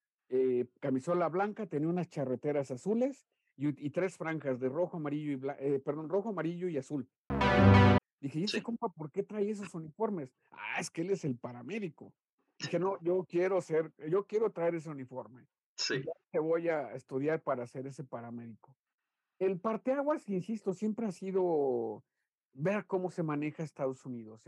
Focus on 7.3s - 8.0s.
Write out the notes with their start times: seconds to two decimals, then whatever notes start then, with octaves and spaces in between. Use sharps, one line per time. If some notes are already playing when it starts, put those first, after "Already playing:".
Already playing: C#2
7.41 B2 G3 B3
7.56 C#2 G2
7.74 B2 G3 B3